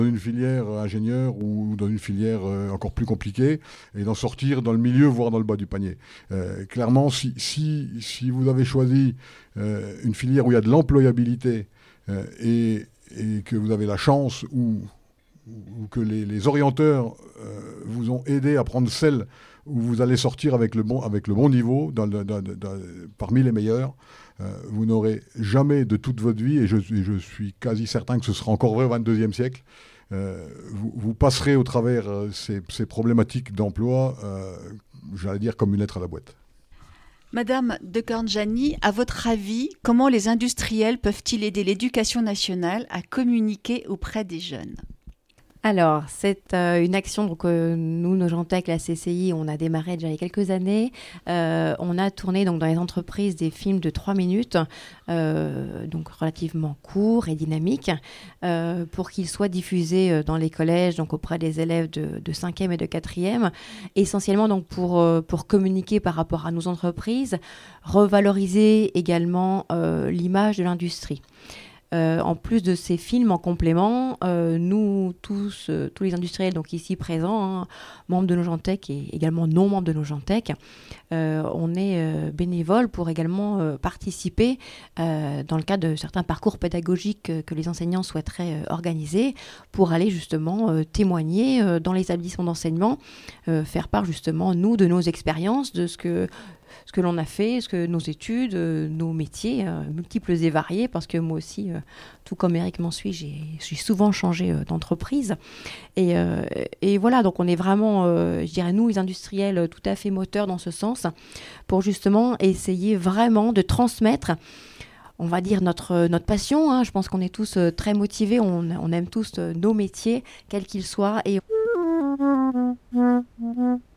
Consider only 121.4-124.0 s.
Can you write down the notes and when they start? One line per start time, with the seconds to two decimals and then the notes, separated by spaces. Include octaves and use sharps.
121.50 A4
121.66 A#4
121.75 F4
121.83 E4
122.01 C#4
122.18 C#4
122.35 C4
122.53 B3
122.93 B3
123.39 A#3
123.55 B3